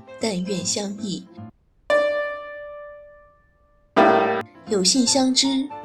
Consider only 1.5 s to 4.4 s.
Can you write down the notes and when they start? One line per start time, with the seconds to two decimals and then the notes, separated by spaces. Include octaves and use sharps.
1.90 D5
3.96 A2 G3 A3 A#3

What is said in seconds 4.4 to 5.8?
有幸相知，